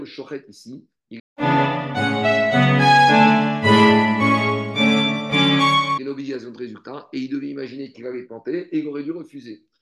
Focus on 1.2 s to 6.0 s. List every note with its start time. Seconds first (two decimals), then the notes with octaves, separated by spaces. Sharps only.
1.40 C#3 E3 B3 D4
1.95 A2 G#3 C#4 F#5
2.23 E5
2.52 C#3 F#3 B3 F#5
2.80 G#5
3.08 D3 A3 D4
3.64 A2 G#3 D4 B5
4.20 A2 G#3 C#4 C#6
4.76 D3 A3 C#4 D6
5.31 D3 F#3 C#4 D6
5.60 C#6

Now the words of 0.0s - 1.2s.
le chochet ici, il